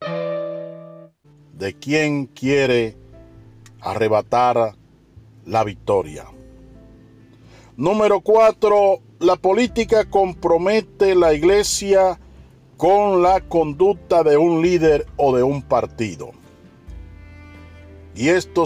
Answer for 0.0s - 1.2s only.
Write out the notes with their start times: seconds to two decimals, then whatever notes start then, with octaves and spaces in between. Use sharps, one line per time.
0.02 E3 D5 D#5